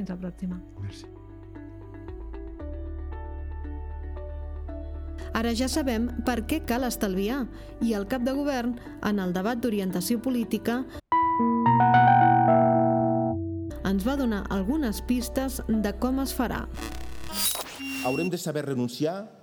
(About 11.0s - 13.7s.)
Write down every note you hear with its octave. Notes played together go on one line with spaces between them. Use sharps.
E4 B5
A#3
B2 A#5
F#5
B2 F#5
G5
E4 F#5
A#3 E5
E4
E4
F#2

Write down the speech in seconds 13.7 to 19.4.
ens va donar algunes pistes de com es farà. Haurem de saber renunciar